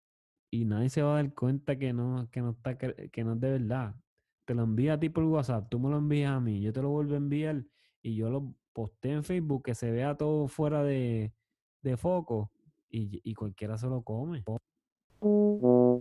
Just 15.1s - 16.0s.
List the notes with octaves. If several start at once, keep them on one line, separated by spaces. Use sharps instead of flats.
G#3
B2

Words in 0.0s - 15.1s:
y nadie se va a dar cuenta que no, que no está, que no es de verdad. Te lo envía a ti por WhatsApp, tú me lo envías a mí, yo te lo vuelvo a enviar y yo lo posteo en Facebook que se vea todo fuera de, de foco y, y cualquiera se lo come.